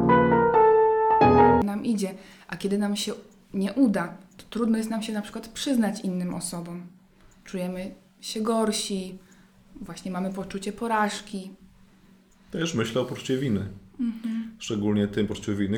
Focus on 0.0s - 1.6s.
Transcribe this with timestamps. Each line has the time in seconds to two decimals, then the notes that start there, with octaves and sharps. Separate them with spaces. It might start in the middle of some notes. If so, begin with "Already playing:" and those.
Already playing: D#2 C#3 F3
0.09 B4 B5
0.31 A#4 A#5
0.54 A4 A5
1.10 A5
1.21 F1 E2 B2 G#4 G#5
1.38 A#4 A#5